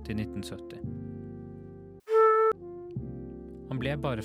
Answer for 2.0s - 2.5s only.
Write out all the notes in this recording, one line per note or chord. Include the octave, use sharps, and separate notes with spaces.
A4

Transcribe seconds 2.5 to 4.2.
Han ble bare